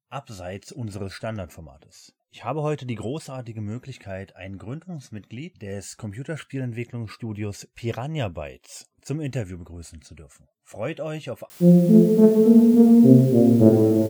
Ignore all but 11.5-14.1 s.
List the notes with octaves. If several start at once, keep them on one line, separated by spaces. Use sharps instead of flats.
F3
A3
A3
A#3
A#3
C3
A#2
A2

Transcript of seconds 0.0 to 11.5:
abseits unseres Standardformates. Ich habe heute die großartige Möglichkeit, ein Gründungsmitglied des Computerspielentwicklungsstudios Piranha Bytes zum Interview begrüßen zu dürfen. Freut euch auf